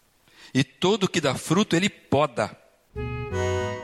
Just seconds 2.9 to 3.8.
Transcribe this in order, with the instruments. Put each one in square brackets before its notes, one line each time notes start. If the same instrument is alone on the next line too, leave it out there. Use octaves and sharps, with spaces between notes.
[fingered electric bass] D1 B2 [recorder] G#4
[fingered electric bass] F#2 [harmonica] B3 D#4 [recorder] F#4
[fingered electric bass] G#2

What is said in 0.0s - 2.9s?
E todo que dá fruto, ele poda,